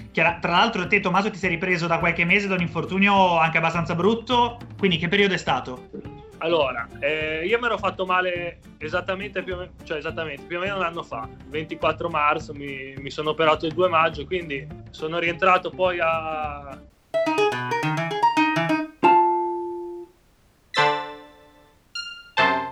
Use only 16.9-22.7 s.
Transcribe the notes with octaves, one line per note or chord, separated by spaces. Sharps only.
E5
D#4
G#4
B2
A#4
D#3
E3
G#4
A#5
D#4
E3
D#4
F4 A5
D3 D4 C5 E6 A6 B6
F6
F#2 C3 C5 A5